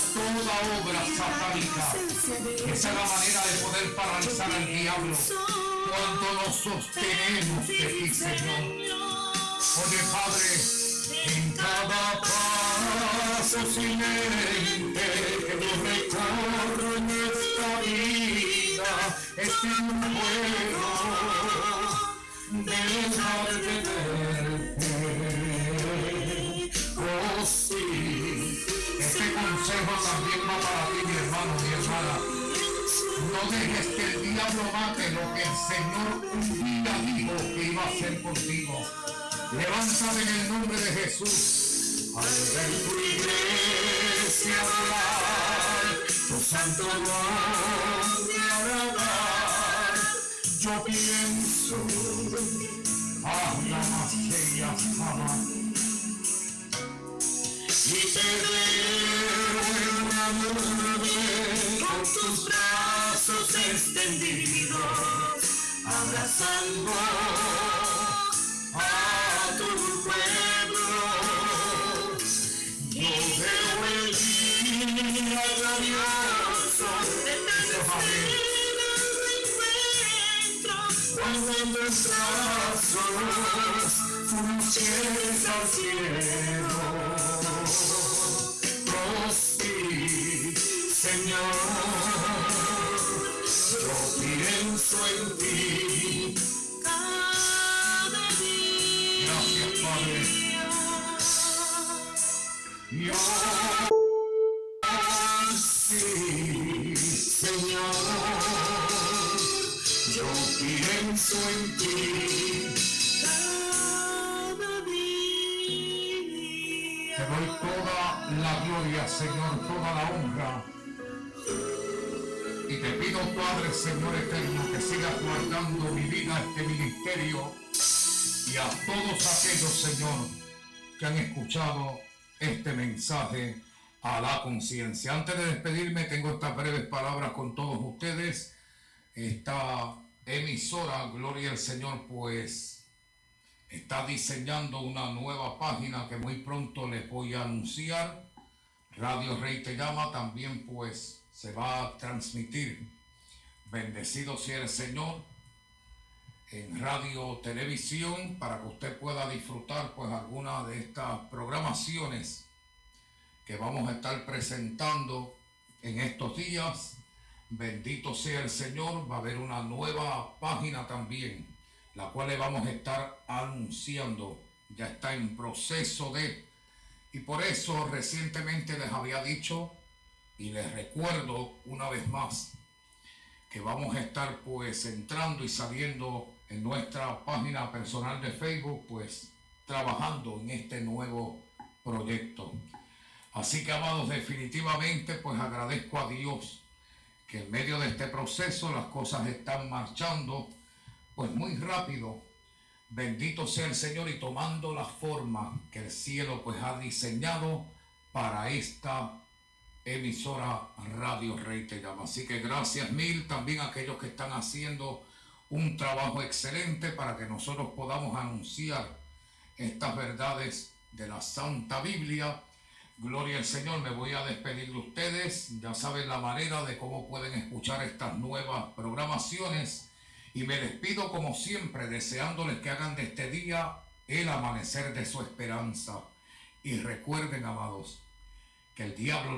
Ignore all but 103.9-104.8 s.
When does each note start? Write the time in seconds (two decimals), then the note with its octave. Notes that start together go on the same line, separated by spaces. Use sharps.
103.91 A4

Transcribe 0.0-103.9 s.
toda obra satánica. Esa es la manera de poder paralizar al diablo. Cuando nos sostenemos de ti, Señor. Oye, Padre, en cada paso silente que yo recorro en esta vida, es que no puedo dejar de verte. Para ti, mi hermano, mi hermana. No dejes que el diablo mate lo que el Señor un día dijo que iba a hacer contigo. Levántate en el nombre de Jesús. Al ver tu iglesia volar, tu santo nombre agradar, yo pienso, habla más que ella ama. Y te nube con tus brazos extendidos, abrazando a tu pueblo. Yo veo el día de tan cuando en tus brazos lleves al cielo. Pienso en ti. Cada día. Gracias, Padre. Yo